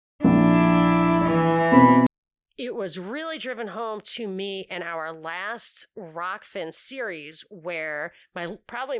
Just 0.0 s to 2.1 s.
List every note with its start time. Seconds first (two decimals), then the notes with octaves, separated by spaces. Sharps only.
0.24 A#1 D4 E4
1.26 E3
1.72 B2 C4 B5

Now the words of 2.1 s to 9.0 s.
it was really driven home to me in our last Rokfin series where my probably